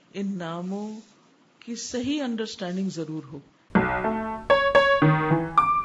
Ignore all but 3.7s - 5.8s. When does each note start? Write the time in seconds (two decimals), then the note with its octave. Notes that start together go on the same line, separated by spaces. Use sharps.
3.75 B1
4.04 A3
4.50 C#5
4.75 C#5
5.02 D#3
5.30 E3
5.58 D6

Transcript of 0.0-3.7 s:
ان ناموں کی صحیح انڈرسٹینڈنگ ضرور ہو